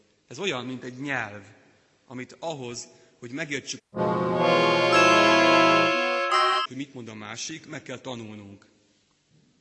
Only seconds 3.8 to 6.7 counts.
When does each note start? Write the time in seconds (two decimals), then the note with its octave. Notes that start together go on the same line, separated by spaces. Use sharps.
3.95 F#1 B2 F3 G#3
4.38 E3 F4 C#5
4.93 E4 E6 G#6 E7
5.93 B3
6.32 F#4 D#5 G5 C6 D#6 E6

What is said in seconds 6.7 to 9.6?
hogy mit mond a másik, meg kell tanulnunk.